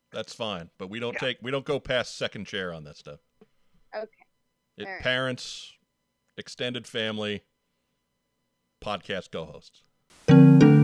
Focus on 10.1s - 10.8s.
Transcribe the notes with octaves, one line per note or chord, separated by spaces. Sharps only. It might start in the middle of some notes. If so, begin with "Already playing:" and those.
D3 F3 C4 A#4
D3 A3 D4 A4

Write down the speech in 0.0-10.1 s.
That's fine, but we don't Yeah. take we don't go past second chair on that stuff. Okay. It, All right. Parents, extended family, podcast co-hosts.